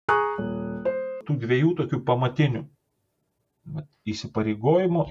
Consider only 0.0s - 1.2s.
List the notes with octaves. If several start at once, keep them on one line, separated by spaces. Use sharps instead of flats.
G#4 G#5 A#5 C#6 D#6 F#6
D#1
C5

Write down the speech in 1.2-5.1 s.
tų dviejų tokių pamatinių įsipareigojimo